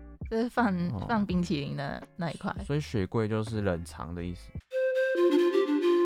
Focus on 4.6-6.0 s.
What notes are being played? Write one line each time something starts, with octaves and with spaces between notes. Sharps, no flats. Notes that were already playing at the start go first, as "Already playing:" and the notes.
C5
C5
F4
D4
F4
G4
D4
F4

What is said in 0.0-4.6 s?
就是放放冰淇淋的那一块，所以雪柜就是冷藏的意思。